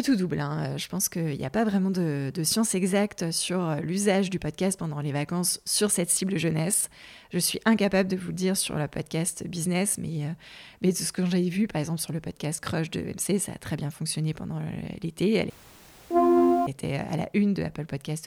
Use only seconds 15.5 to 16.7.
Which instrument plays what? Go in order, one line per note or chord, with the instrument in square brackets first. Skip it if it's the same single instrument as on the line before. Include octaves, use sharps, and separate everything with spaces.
[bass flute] C4 [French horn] F4